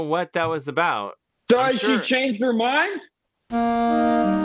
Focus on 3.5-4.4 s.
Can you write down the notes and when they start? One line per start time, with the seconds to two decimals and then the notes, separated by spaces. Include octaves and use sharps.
3.51 A#3
3.87 D#4
4.23 G3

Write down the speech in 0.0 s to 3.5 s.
what that was about. So sure- she changed her mind?